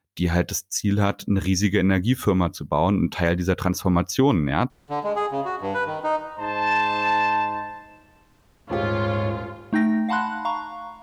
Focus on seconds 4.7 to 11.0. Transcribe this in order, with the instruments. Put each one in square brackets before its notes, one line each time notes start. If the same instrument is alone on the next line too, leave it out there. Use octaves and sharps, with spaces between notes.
[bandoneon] D3
G#3
G#4
C#3
F#4
G2
B4
D#3
D#4
[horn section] G#2 D#4 C5 A5
[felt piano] D#1 G#3 G4 [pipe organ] G#2 C#5 [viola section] F4
[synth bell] A3 D#4 G5 A#6
F5 F#5 A5 B5 C6 F#6
F5 A#5 C#6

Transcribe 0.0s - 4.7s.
die halt das Ziel hat, eine riesige Energiefirma zu bauen, ein Teil dieser Transformation, ja,